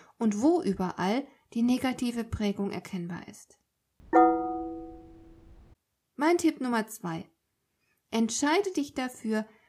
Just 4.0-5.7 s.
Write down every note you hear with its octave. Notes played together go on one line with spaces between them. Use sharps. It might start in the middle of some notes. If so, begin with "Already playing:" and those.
E4 F4 B4 F#5 D#6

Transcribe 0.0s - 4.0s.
und wo überall die negative Prägung erkennbar ist.